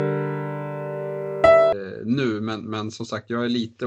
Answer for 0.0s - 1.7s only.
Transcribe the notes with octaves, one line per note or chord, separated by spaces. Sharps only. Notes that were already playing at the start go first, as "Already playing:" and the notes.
Already playing: D3 G3 A#4
E5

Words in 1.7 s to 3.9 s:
nu. Men, men som sagt, jag är lite